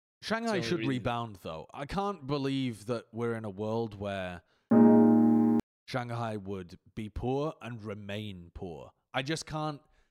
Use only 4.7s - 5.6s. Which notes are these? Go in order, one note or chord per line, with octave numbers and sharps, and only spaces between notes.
A#2 G#3 D#4